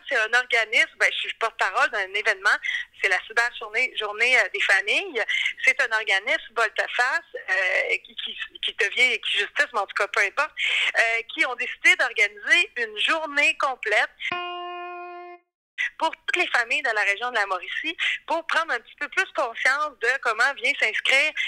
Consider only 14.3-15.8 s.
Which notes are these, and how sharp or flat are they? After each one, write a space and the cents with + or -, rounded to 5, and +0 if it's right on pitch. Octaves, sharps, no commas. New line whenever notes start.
F4 +20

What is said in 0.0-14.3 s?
C'est un organisme. Ben, je suis porte-parole d'un événement. C'est la Cyber Journée, euh, des familles. C'est un organisme volte-face euh, qui, qui, qui, devient qui justice, mais en tout cas peu importe, euh, qui ont décidé d'organiser une journée complète